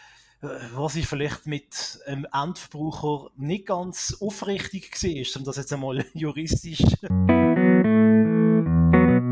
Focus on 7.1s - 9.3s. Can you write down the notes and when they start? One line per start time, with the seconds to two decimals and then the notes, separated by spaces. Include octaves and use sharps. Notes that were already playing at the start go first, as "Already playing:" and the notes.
Already playing: F#2
7.29 B3 E4
7.43 E3
7.56 F#3 B3
7.84 A2 A3
8.25 E3
8.66 E2
8.93 F#3 B3
9.08 B2 F#3